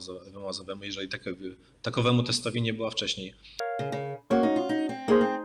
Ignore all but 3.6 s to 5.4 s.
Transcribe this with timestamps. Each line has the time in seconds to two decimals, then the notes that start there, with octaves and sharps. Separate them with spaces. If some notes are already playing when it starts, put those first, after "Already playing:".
Already playing: A#4 C#5 F5
3.79 C#3
3.92 C#3
4.30 A#3 C#4 F#4 C#5
4.43 D#4
4.56 F4
4.69 D#4
4.89 C4
5.08 A#3 D#4 G#4 C5
5.21 C4